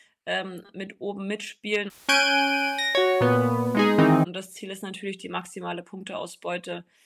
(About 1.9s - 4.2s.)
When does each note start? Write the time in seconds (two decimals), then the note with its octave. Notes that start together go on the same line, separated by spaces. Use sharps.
2.09 C#4 G#5 F#6 G6 D7 D#7
2.78 A#6
2.95 F#4 C#5
3.21 A#2 B3
3.75 G#3 D#4 G#4
3.98 D#3 E3 C4 D#4